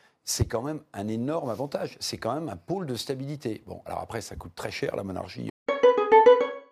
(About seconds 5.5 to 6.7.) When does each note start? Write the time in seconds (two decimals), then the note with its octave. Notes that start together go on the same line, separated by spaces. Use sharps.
5.68 C#5
5.83 B4
5.97 G#4
6.12 A4
6.26 B4
6.40 C#5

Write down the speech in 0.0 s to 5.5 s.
c'est quand même un énorme avantage. C'est quand même un pôle de stabilité. Bon, alors après, ça coûte très cher la monarchie.